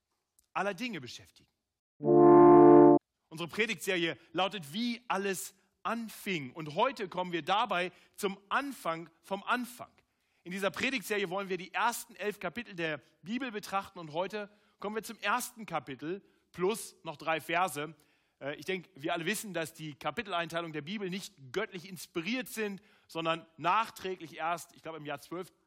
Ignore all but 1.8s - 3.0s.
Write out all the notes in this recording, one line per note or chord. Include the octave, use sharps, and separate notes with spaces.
D3 A3 D4 F4